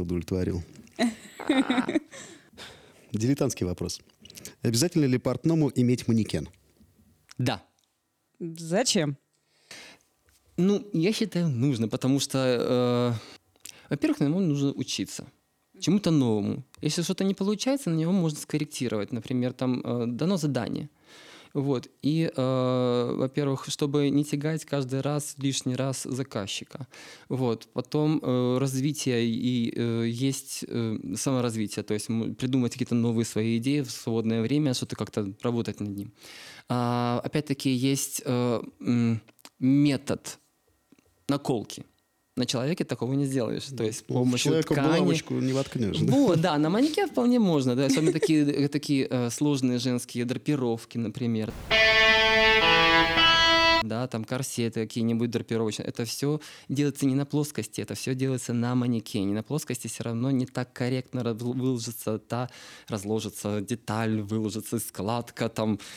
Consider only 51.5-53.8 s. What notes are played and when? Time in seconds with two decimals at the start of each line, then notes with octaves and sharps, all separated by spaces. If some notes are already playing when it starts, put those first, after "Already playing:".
51.71 A3
52.62 E3
53.18 E4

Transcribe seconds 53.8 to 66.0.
да, там корсеты какие-нибудь драпировочные. Это все делается не на плоскости, это все делается на манекене. На плоскости все равно не так корректно выложится та, разложится деталь, выложится складка, там